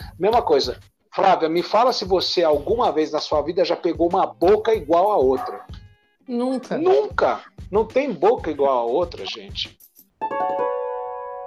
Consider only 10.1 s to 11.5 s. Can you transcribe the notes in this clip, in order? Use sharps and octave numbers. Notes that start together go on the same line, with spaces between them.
A5
C#5
F#5
C#5
B4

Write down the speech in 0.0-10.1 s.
mesma coisa. Flávia, me fala se você alguma vez na sua vida já pegou uma boca igual a outra. Nunca. Nunca. Não tem boca igual a outra, gente.